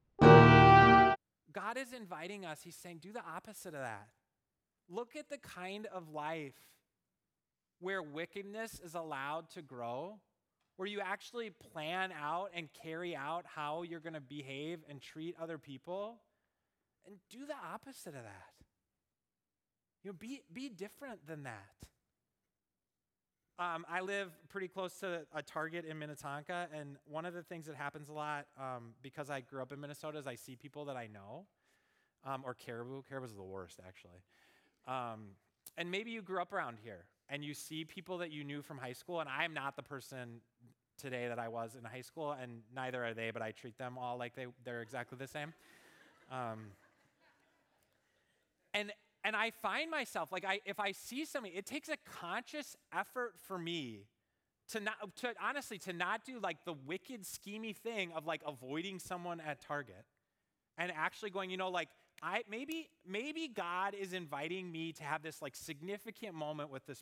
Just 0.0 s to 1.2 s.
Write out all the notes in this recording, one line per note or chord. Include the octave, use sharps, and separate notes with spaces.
D#2 A#2 E4 F#4 G4 A#4